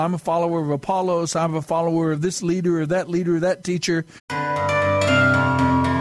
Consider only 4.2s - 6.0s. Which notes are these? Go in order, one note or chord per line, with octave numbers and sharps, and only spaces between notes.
D3 B4
G2
D5
G2
E5
C3 F5
F2
F2
E3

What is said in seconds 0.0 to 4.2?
I'm a follower of Apollos. I'm a follower of this leader or that leader, or that teacher,